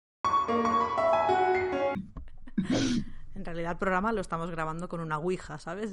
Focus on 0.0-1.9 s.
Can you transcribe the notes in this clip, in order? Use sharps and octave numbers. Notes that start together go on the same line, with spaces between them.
C#6
A#3
C#6
B5
E5
G#5
F#4
C7
C#4